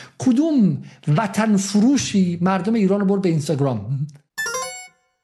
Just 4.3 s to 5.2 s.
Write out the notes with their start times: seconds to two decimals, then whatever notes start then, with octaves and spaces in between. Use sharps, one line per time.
4.38 A5
4.46 A#4
4.54 C5
4.62 F#5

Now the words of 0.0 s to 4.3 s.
کدوم وطن فروشی مردم ایران رو برد به اینستاگرام؟